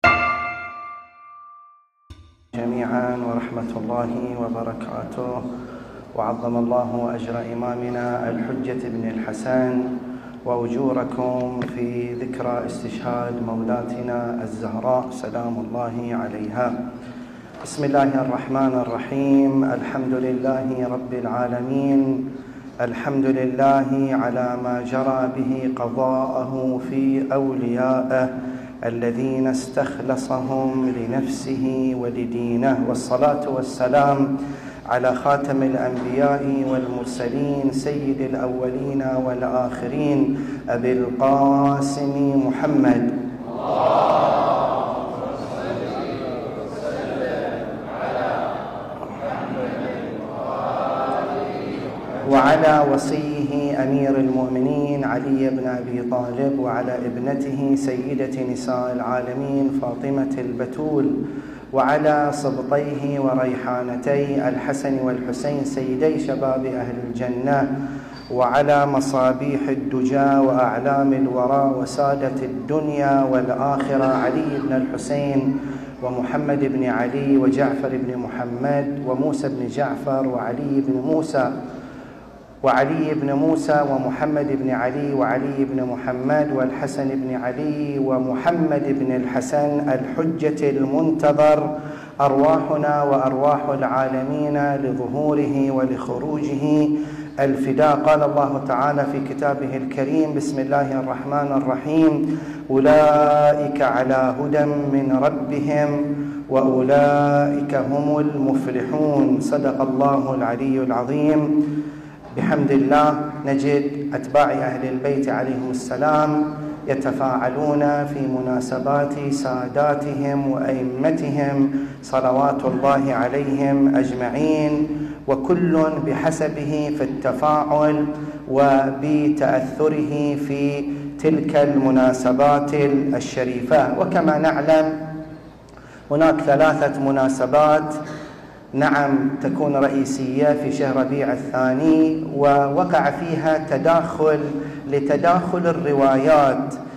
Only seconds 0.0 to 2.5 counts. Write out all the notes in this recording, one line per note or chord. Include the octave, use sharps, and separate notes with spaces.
F5 D6 C7 E7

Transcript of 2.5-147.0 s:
جميعا ورحمة الله وبركاته. وعظم الله أجر إمامنا الحجة بن الحسن. وأجوركم في ذكرى استشهاد مولاتنا الزهراء سلام الله عليها. بسم الله الرحمن الرحيم. الحمد لله رب العالمين. الحمد لله على ما جرى به قضاءه في أوليائه الذين استخلصهم لنفسه ولدينه. والصلاة والسلام على خاتم الأنبياء والمرسلين سيد الأولين والآخرين أبي القاسم محمد. وعلى وصيه أمير المؤمنين علي بن أبي طالب وعلى ابنته سيدة نساء العالمين فاطمة البتول. وعلى سبطيه وريحانتي الحسن والحسين سيدي شباب أهل الجنة وعلى مصابيح الدجى وأعلام الورى وسادة الدنيا والآخرة علي بن الحسين ومحمد بن علي وجعفر بن محمد وموسى بن جعفر وعلي بن موسى وعلي بن موسى ومحمد بن علي وعلي بن محمد والحسن بن علي ومحمد بن الحسن الحجة المنتظر أرواحنا وأرواح العالمين لظهوره ولخروجه. الفداء قال الله تعالى في كتابه الكريم بسم الله الرحمن الرحيم. أولئك على هدى من ربهم وأولئك هم المفلحون. صدق الله العلي العظيم. بحمد الله نجد أتباع أهل البيت عليهم السلام يتفاعلون في مناسبات ساداتهم وأئمتهم صلوات الله عليهم أجمعين وكل بحسبه في التفاعل وبتأثره في تلك المناسبات الشريفة. وكما نعلم هناك ثلاثة مناسبات نعم تكون رئيسية في شهر ربيع الثاني ووقع فيها تداخل لتداخل الروايات.